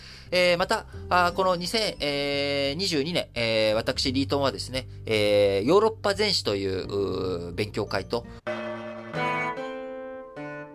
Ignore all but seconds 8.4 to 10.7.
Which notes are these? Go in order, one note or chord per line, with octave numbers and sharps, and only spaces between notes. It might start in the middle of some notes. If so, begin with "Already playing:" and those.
A2
D#2 A2 B3
C4
D3